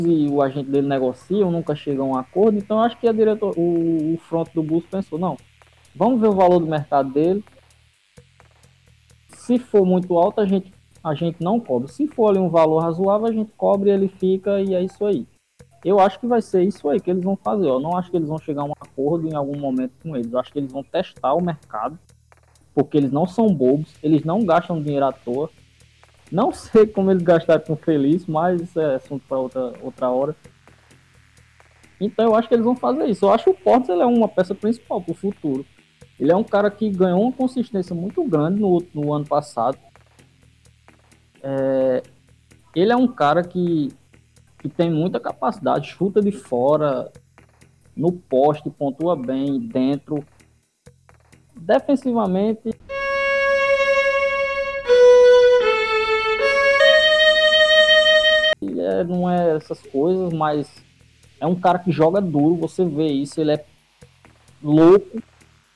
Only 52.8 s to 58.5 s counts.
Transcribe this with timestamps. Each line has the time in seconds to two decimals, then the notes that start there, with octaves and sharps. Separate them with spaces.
52.92 C#5
54.86 B4
55.63 A4
56.42 C#5
56.80 D#5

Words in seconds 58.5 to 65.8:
é, não é essas coisas, mas é um cara que joga duro, você vê isso, ele é louco.